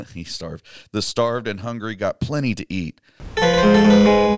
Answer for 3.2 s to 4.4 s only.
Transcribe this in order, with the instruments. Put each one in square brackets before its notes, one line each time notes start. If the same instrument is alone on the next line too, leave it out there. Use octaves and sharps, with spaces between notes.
[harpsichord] A4
F3 B4
B4
C5
G#2
A4
G#2
B4
G#3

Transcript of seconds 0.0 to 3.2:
he starved. The starved and hungry got plenty to eat.